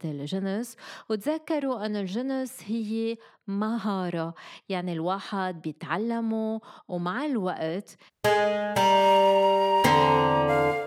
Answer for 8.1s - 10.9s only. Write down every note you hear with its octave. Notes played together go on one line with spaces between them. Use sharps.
G#3
G3 A#5
E2 D3 C4
F5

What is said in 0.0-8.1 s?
الجنس وتذكروا أن الجنس هي مهارة. يعني الواحد بيتعلمه ومع الوقت